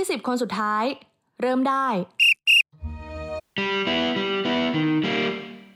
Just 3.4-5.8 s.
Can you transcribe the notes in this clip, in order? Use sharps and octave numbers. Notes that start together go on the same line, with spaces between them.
G3
B3 E4
G3
B3 E4
D#3
G3 A#3